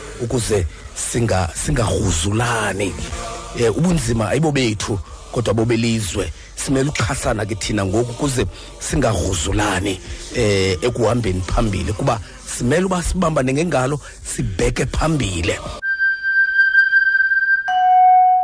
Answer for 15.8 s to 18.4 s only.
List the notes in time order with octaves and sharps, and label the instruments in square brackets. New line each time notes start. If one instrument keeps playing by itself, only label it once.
[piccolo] G6
[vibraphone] F#5